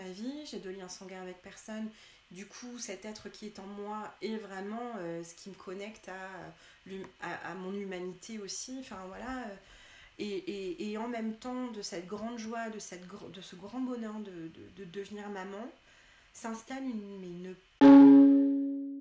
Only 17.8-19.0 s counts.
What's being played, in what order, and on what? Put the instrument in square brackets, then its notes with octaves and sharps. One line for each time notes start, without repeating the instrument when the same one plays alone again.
[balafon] C#4 G#4 C#5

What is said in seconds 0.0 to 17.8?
ma vie, j'ai de liens sanguins avec personne. Du coup, cet être qui est en moi est vraiment euh, ce qui me connecte à, à, mon humanité aussi. Enfin voilà. Euh, et, et, et, en même temps, de cette grande joie, de, cette, de ce grand bonheur de, de, devenir maman, s'installe une, une,